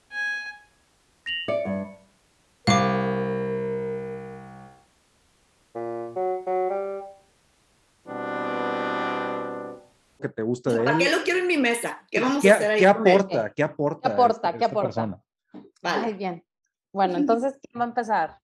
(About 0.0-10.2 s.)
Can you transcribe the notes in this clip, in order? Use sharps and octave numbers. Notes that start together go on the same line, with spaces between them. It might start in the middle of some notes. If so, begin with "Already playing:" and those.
G#5
A#6 F7 F#7
D5 E5 C#7
G2
C2 A#4 F5 D6
A#2
F#3
F#3
G3
B2 E3 G3 B3 C4 D4